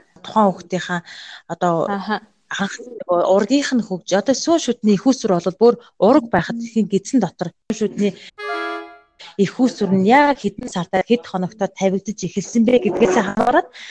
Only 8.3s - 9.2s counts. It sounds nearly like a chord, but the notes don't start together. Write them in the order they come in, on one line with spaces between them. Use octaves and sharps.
G#4 D5 F5 E4